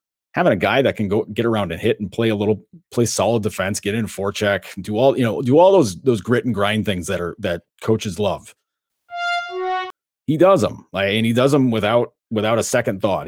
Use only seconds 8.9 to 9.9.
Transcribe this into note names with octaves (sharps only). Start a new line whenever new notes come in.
F5
F#4